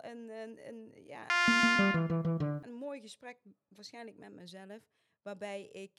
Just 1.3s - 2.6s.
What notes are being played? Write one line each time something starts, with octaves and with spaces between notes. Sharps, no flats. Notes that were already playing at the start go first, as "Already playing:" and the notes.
Already playing: F4
A#3
A#3
G3
E3
E3
E3
D3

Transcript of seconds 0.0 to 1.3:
een, een, een, ja,